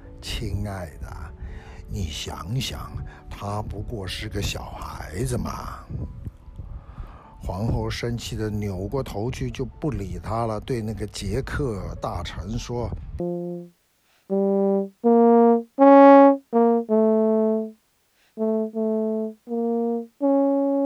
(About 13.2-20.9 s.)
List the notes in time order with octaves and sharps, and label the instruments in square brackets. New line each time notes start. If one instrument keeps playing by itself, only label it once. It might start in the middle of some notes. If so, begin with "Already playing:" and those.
Already playing: [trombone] F3
G3
A#3
C#4
A#3
A3
A3
A3
A#3
C#4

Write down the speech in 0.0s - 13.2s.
：“亲爱的，你想想，他不过是个小孩子嘛。”皇后生气的扭过头去，就不理他了，对那个杰克大臣说